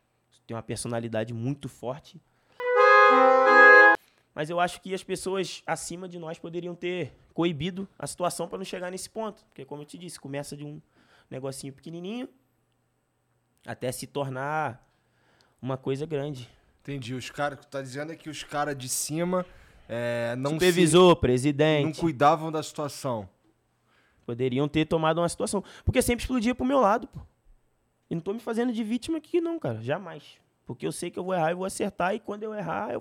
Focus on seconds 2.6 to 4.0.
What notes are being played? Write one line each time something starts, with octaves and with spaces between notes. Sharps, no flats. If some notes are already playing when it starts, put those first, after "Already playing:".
Already playing: B4
G#4 C5 G#5
C4
E4 G#4 C5 G#5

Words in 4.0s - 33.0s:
Mas eu acho que as pessoas acima de nós poderiam ter coibido a situação para não chegar nesse ponto. Porque, como eu te disse, começa de um negocinho pequenininho até se tornar uma coisa grande. Entendi. Os caras, que tu tá dizendo é que os caras de cima é, não, se- Supervisor, não presidente, cuidavam da situação. Poderiam ter tomado uma situação. Porque sempre explodia pro meu lado, pô. E não tô me fazendo de vítima aqui, não, cara. Jamais. Porque eu sei que eu vou errar e vou acertar, e quando eu errar, eu